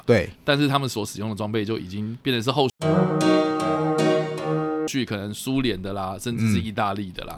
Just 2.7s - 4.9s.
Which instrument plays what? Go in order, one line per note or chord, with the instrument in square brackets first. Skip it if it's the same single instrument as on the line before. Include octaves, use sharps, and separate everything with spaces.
[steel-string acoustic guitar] F#2 [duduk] D#3
[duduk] F#3
D#3
[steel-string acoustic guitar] F#3 D#4 F#4
F#2
F#3 D#4 F#4
[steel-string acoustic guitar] D#2 [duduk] D#3